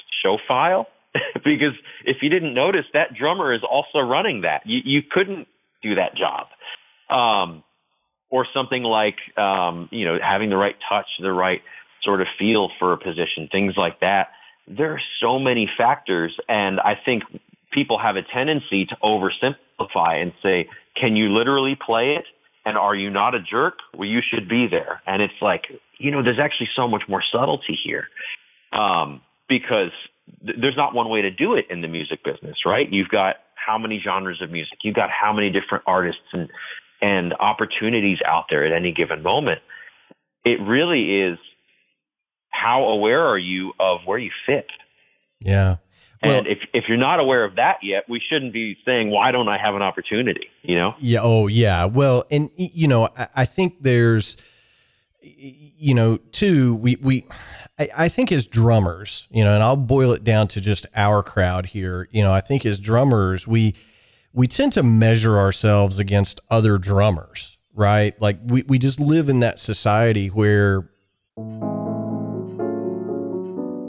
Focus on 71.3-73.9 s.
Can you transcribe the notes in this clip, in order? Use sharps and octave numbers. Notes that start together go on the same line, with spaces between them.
A2
E3 G#3 C4
A2
E3 G#3 C4
F#3
A3 C#4 F4 G#4
F#3
A3 C#4 F4 G#4
F#3
B3 D4